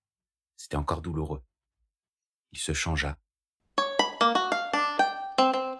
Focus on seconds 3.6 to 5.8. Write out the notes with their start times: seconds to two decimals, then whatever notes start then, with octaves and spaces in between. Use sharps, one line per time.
3.78 C#5
3.99 B5
4.21 A#3
4.35 F#4
4.52 F5
4.73 D4
4.99 G5
5.38 C4
5.54 C4